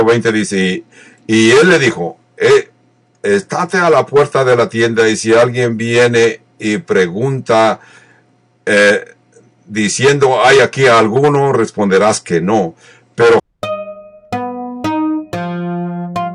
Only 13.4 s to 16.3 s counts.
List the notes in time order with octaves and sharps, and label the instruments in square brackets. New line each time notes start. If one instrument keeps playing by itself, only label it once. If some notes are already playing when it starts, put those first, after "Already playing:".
[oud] D#5
B3
D#4
F3
F4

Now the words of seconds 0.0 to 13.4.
20 dice, y, él le dijo, eh, estate a la puerta de la tienda y si alguien viene y pregunta, eh, diciendo, ¿hay aquí alguno? Responderás que no. Pero